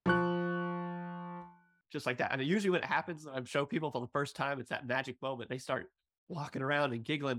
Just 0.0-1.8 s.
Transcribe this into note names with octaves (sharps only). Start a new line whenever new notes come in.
F3 C#6 F#6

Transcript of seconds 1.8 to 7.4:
Just like that. And usually when it happens, I'm show people for the first time, it's that magic moment. They start walking around and giggling.